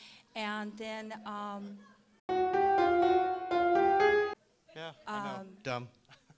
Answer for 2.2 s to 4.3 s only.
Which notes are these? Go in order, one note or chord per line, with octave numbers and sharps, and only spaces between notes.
F#4
G4
F4
F#4
F4
G4
G#4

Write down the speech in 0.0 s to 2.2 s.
And then. Um,